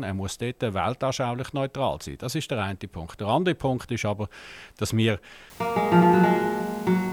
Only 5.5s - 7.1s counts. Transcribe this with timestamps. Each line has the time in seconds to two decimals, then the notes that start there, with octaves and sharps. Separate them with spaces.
5.60 A#3
5.76 G#3
5.92 F3
6.02 F3
6.13 F#3
6.23 G#3
6.87 F#3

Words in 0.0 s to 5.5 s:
Er muss dort weltanschaulich neutral sein. Das ist der eine Punkt. Der andere Punkt ist aber, dass wir